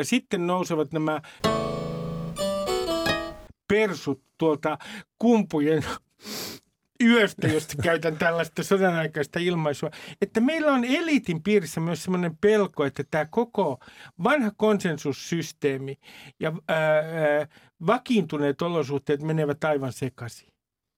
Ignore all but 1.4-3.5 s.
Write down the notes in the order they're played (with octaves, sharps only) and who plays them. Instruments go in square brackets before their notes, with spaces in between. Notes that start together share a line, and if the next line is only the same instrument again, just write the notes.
[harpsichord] E2 C#3 [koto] A3
[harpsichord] G3 D5 D6
B3 F#4 A4
A#3 E4
[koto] D#5 G#5